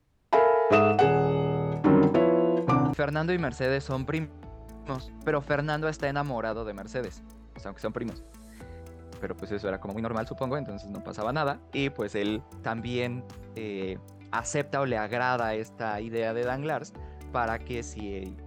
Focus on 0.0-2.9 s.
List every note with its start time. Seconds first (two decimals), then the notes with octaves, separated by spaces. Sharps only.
0.33 A4 A#4 E5 F5 G#5 B5
0.70 G#2 G#4 A4 E5 D#6 E7
0.99 D#1 G#4 F#5
1.84 F#2 D3 D#3 F#3 G3 C4
2.14 F3 B3 E4 C#5
2.67 D#1 C2 C4 D4 D6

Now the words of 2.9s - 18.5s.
Fernando y Mercedes son primos. Pero Fernando está enamorado de Mercedes. O sea, aunque son primos. Pero pues eso era como muy normal, supongo. Entonces no pasaba nada. Y pues él también eh, acepta o le agrada esta idea de Danglars para que si